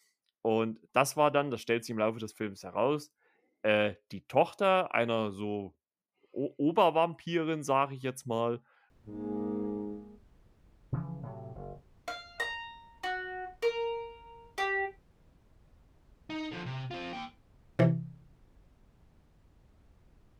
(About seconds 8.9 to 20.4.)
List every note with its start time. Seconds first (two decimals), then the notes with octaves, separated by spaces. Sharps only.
9.07 G#2 G#3 A#3
10.92 C#3 E3 F3
11.23 A2 C3 F#3
11.55 F#1
12.08 F5
12.40 A#5
13.03 F#4
13.62 A#4
14.58 G4
16.30 D#4
16.52 D3 F3
16.66 C3
16.91 C4 F4
17.13 A#3 G5
17.79 C3 E3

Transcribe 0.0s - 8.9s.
Und das war dann, das stellt sich im Laufe des Films heraus, äh, die Tochter einer so o Obervampirin, sage ich jetzt mal.